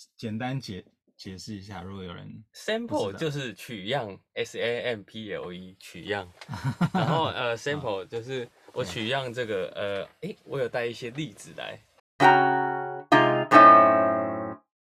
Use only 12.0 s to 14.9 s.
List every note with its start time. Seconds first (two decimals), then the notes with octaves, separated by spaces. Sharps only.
12.20 C#3 C#4 F#4 G5 A#5
13.12 C3 G#3 D#4 F4
13.51 F#2 A2 C4 C#4 D#4 E5